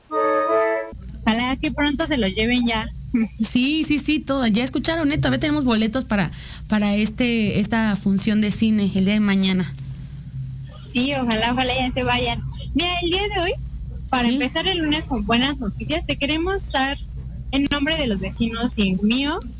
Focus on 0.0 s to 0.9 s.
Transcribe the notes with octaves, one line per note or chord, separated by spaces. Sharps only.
D#4 A4 C#5 D#6
E4 A4 C#5